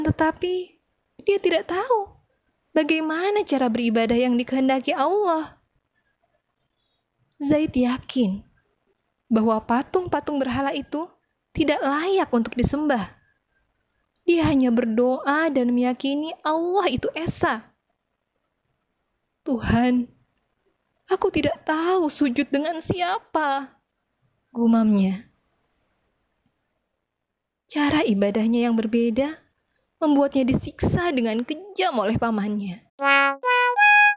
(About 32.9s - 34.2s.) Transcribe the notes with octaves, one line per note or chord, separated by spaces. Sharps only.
C#4
B4
G#5